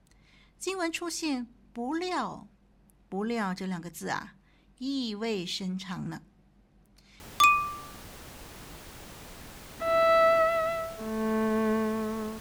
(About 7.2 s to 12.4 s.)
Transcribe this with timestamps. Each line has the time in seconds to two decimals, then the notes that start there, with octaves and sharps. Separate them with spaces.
7.40 D6 D#7
9.85 E5
11.04 A3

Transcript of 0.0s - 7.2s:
经文出现“不料”，“不料”这两个字啊，意味深长呢。